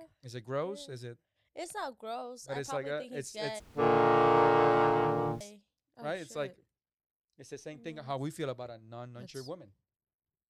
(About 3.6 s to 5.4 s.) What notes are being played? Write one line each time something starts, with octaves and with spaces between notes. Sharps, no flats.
A#2 D3 D#3 A#3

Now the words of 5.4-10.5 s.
it's- Oh, right? It's like it's the same thing Mm. how we feel about a non-nurtured woman.